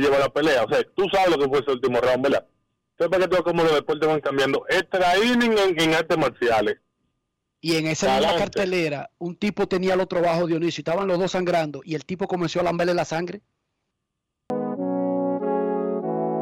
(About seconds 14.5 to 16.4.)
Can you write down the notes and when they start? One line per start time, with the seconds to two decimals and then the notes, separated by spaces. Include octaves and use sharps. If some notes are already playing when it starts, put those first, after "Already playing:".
Already playing: D#3 G#3 B3
14.75 B2 F#3 C#4
15.38 F#3 A3 C#4 G#4
16.02 E3 A3 C#4 F#4